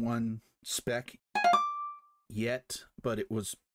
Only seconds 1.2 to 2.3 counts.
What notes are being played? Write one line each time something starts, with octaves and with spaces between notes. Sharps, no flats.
G#5
F5
D6